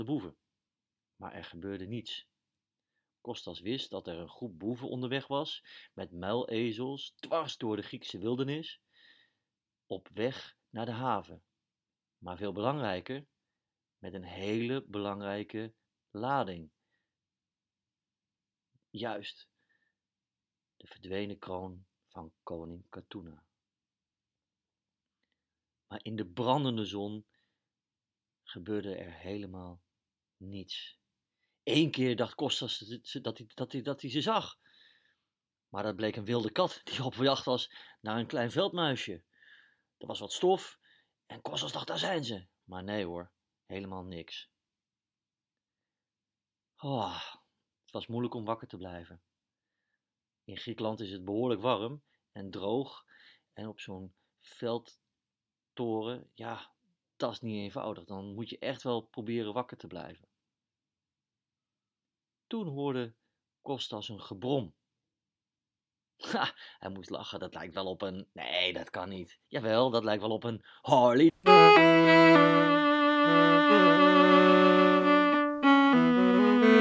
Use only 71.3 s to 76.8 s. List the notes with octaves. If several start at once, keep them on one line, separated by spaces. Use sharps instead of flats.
F#3 G#4
E3
E3 E4
E4
D4
E3
G#3
F#3
E3
F#3
D4
C#4
E3 B3
F#3
F#3
G#3
A3